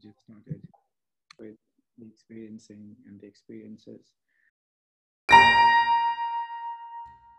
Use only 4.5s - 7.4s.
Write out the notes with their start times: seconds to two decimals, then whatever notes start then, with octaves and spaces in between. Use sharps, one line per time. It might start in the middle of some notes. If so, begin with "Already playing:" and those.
5.29 A#5 A#6 D7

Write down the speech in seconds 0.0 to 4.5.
just started with the experiencing and the experiences.